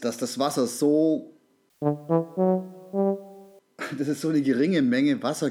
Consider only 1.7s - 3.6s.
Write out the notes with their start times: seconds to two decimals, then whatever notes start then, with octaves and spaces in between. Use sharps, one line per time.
1.82 D3
2.09 E3
2.38 F#3
2.94 G3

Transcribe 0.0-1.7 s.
dass das Wasser so